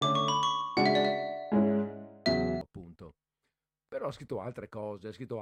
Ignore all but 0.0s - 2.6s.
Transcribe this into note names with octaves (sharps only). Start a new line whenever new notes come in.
D3 A3 C#4 D6
C#6
B5
C#6
C#3 G#3 D4 F#4 F#5
E5
D5
E5
G#2 G#3 C#4 E4
E2 C#3 F#3 E5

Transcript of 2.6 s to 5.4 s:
appunto. Però ha scritto altre cose, ha scritto